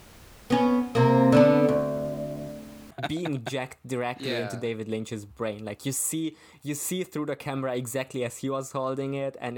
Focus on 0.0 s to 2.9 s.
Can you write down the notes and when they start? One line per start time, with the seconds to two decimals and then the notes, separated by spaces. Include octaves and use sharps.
0.50 B3 C#4
0.95 C3 A#3
1.32 D3 B3 D4
1.69 D2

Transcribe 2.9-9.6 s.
being jacked directly Yeah. into David Lynch's brain. Like you see you see through the camera exactly as he was holding it and